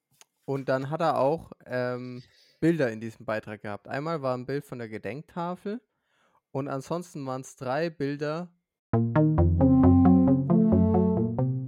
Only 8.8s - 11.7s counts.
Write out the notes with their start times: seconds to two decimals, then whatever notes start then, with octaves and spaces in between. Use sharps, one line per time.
8.93 A#2
9.16 D#3
9.38 F2
9.60 C#3 C4
9.83 F#2
10.05 F#3
10.27 C#3
10.49 F3 A3
10.72 F#2
10.94 F#3
11.17 A#2
11.39 C3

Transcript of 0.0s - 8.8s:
und dann hat er auch ähm, Bilder in diesem Beitrag gehabt. Einmal war ein Bild von der Gedenktafel und ansonsten waren es drei Bilder